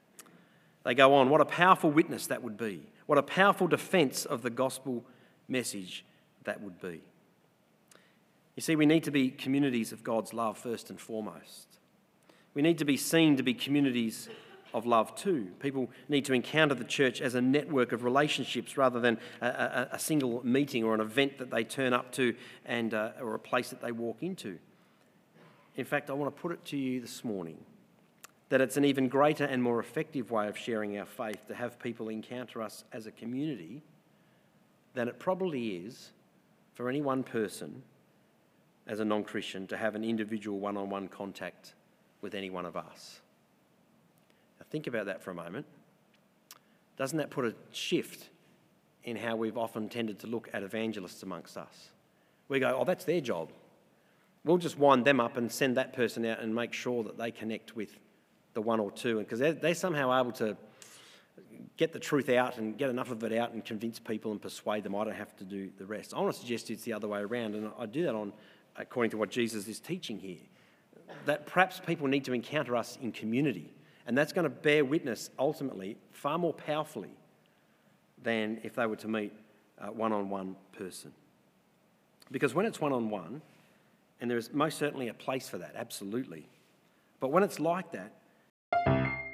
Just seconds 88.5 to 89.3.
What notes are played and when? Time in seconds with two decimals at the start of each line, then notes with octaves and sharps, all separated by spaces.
88.73 F5
88.86 C2
89.05 C7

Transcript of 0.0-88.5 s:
They go on, what a powerful witness that would be. What a powerful defense of the gospel message that would be. You see, we need to be communities of God's love first and foremost. We need to be seen to be communities of love too. People need to encounter the church as a network of relationships rather than a, a, a single meeting or an event that they turn up to and, uh, or a place that they walk into. In fact, I want to put it to you this morning that it's an even greater and more effective way of sharing our faith to have people encounter us as a community than it probably is for any one person as a non Christian to have an individual one on one contact with any one of us. Think about that for a moment. Doesn't that put a shift in how we've often tended to look at evangelists amongst us? We go, oh, that's their job. We'll just wind them up and send that person out and make sure that they connect with the one or two. And Because they're, they're somehow able to get the truth out and get enough of it out and convince people and persuade them. I don't have to do the rest. I want to suggest it's the other way around, and I do that on according to what Jesus is teaching here. That perhaps people need to encounter us in community and that's going to bear witness ultimately far more powerfully than if they were to meet one on one person. Because when it's one on one, and there's most certainly a place for that, absolutely. But when it's like that,